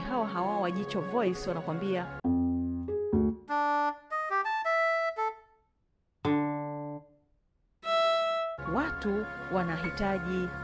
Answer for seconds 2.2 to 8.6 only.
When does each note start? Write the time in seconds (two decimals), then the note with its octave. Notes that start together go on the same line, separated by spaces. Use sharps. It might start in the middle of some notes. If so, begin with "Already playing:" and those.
2.24 F2
2.88 G#4
3.13 D2
3.49 D4
4.11 D#5
4.30 G4
4.45 A5
4.65 E5
5.17 A4
6.25 D3
7.85 E5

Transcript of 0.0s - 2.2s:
hawa hawa wa jicho voice wanakuambia